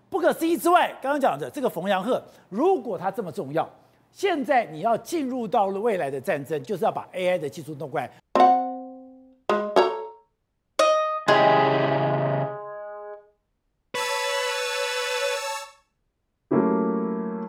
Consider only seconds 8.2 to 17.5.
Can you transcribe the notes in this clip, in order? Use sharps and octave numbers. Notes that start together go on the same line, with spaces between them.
C4 F#5
G#3
A4 C#5 A#5
D#5
C#3 G#3 E4 G4 G#4
B4 C#5 A5 E6
F#3 A3 A#3 C#4 E4 G4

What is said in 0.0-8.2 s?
不可思议之外，刚刚讲的这个冯阳鹤，如果他这么重要，现在你要进入到了未来的战争，就是要把 AI 的技术弄过来。